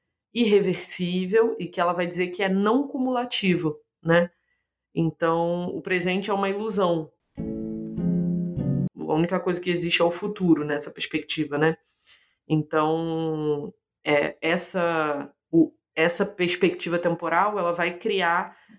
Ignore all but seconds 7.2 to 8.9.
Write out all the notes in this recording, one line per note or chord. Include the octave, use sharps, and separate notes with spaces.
E3 A3 C#4
F3 G#3 C4
C#3 F#3 B3 D4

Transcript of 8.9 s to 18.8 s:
A única coisa que existe é o futuro nessa perspectiva, né? Então, é, essa o, essa perspectiva temporal, ela vai criar